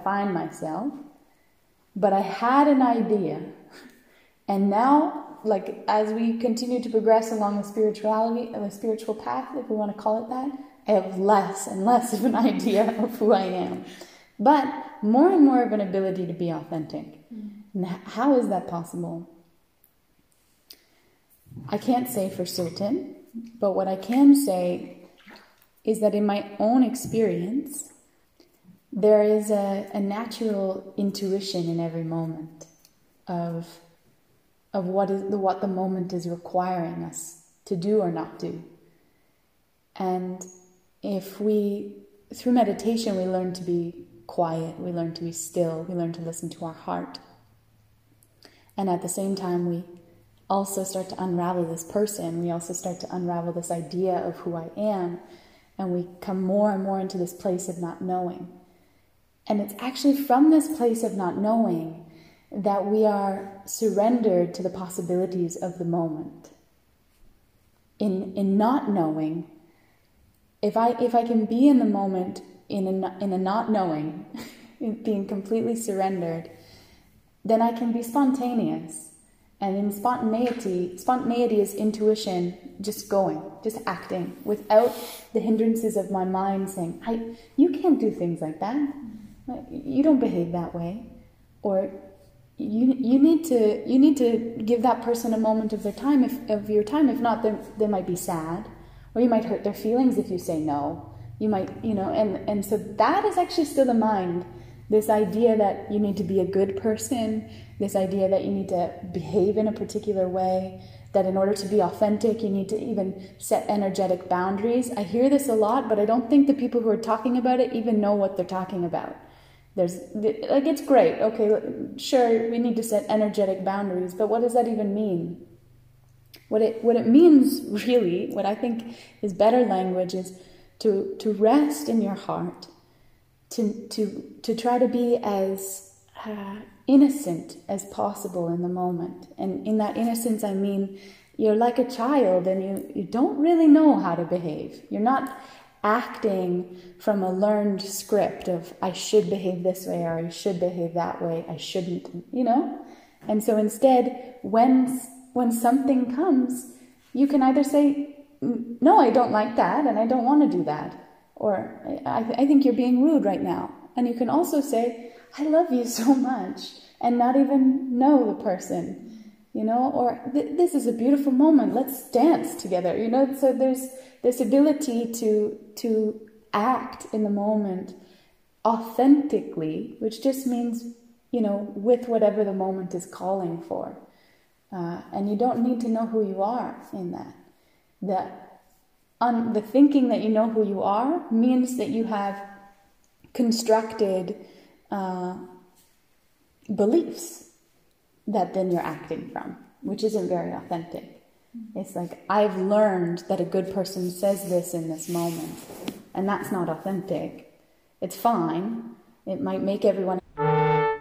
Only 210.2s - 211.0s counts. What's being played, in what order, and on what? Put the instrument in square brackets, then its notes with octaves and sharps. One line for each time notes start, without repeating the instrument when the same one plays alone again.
[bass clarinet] D#3 [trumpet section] D4 A4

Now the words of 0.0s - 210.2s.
find myself, but I had an idea. And now, like as we continue to progress along the spirituality, the spiritual path, if we want to call it that, I have less and less of an idea of who I am, but more and more of an ability to be authentic. Mm. And how is that possible? I can't say for certain, but what I can say is that in my own experience, there is a, a natural intuition in every moment of of what is the what the moment is requiring us to do or not do. And if we through meditation we learn to be quiet, we learn to be still, we learn to listen to our heart. And at the same time we also start to unravel this person, we also start to unravel this idea of who I am, and we come more and more into this place of not knowing. And it's actually from this place of not knowing that we are surrendered to the possibilities of the moment. In, in not knowing, if I, if I can be in the moment in a, in a not knowing, in being completely surrendered, then I can be spontaneous. And in spontaneity, spontaneity is intuition, just going, just acting, without the hindrances of my mind saying, I, you can't do things like that. You don't behave that way. Or you, you need to you need to give that person a moment of their time if of your time. If not they they might be sad. Or you might hurt their feelings if you say no. You might you know and and so that is actually still the mind. This idea that you need to be a good person this idea that you need to behave in a particular way that in order to be authentic you need to even set energetic boundaries. I hear this a lot but i don't think the people who are talking about it even know what they're talking about there's like it's great. Okay sure we need to set energetic boundaries but what does that even mean? What it what it means really what i think is better language is to to rest in your heart to to to try to be as uh, innocent as possible in the moment. And in that innocence i mean you're like a child and you, you don't really know how to behave. You're not acting from a learned script of I should behave this way or I should behave that way, I shouldn't, you know? And so instead, when when something comes, you can either say, "No, I don't like that, and I don't want to do that," or "I, I think you're being rude right now," and you can also say, "I love you so much," and not even know the person, you know, or "This is a beautiful moment. Let's dance together," you know. So there's this ability to to act in the moment authentically, which just means you know with whatever the moment is calling for, uh, and you don't need to know who you are in that. The the thinking that you know who you are means that you have constructed uh, beliefs that then you're acting from, which isn't very authentic. It's like, I've learned that a good person says this in this moment, and that's not authentic. It's fine. It might make everyone